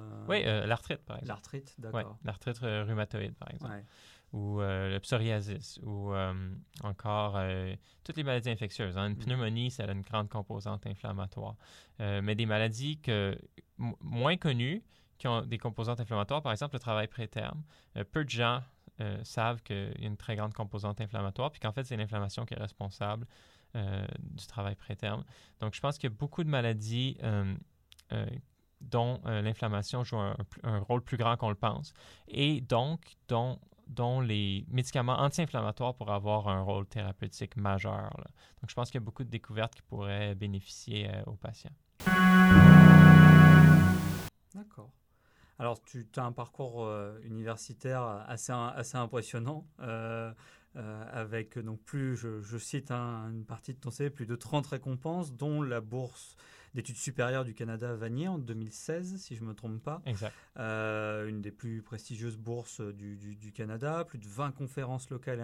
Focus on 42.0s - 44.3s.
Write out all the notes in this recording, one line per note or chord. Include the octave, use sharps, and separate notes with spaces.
F#3
F#2 D#3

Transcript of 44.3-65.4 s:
D'accord. Alors, tu as un parcours euh, universitaire assez, assez impressionnant. Euh, euh, avec donc plus, je, cite une partie de ton CV, plus de 30 récompenses, dont la bourse d'études supérieures du Canada Vanier en 2016, si je ne me trompe pas. Exact. Euh, une des plus prestigieuses bourses du, du, Canada, plus de 20 conférences locales et